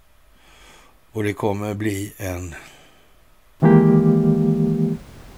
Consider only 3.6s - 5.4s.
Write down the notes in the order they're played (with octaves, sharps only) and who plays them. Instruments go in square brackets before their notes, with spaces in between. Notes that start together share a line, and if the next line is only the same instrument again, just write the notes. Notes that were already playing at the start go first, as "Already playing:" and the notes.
[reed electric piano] D#3 E3 G#3 A#3 G4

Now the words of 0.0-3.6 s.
Och det kommer att bli en